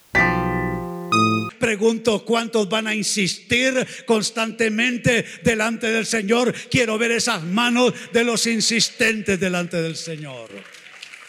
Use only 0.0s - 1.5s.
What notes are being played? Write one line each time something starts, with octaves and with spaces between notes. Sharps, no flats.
B1 F3 G4 A6 B6
A2 D#6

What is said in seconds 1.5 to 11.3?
Pregunto, ¿cuántos van a insistir constantemente delante del Señor? Quiero ver esas manos de los insistentes delante del Señor.